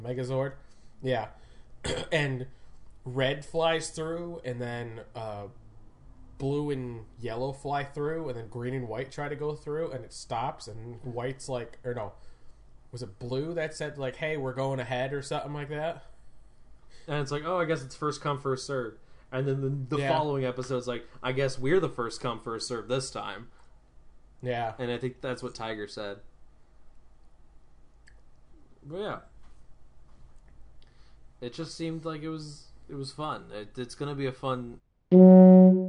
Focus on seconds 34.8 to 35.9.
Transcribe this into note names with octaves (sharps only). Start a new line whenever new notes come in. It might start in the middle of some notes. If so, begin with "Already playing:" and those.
F#3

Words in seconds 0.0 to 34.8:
the Megazord. Yeah. and red flies through, and then uh, blue and yellow fly through, and then green and white try to go through, and it stops, and white's like, or no, was it blue that said like, "Hey, we're going ahead" or something like that? and it's like, oh, I guess it's first come first serve. And then the, the Yeah. following episode's like, I guess we're the first come first serve this time. Yeah. And I think that's what Tiger said. But yeah, it just seemed like it was it was fun. It, it's gonna be a fun.